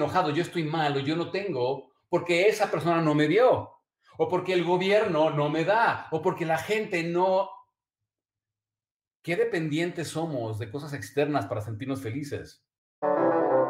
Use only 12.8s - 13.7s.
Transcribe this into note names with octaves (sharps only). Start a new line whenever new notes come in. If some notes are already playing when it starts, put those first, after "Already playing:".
D3 F#3
C3 E3
E3
D3
C3